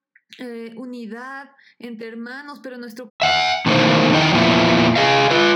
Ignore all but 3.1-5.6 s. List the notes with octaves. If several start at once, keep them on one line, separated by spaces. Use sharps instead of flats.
E5 F#5
B2 D#3 E3 A3 A#3 C5
E2 D#3 E3 D#5 G5
E2 A#2 F3 A#3 B3 E4
G#4 D#5 F5
F4 B4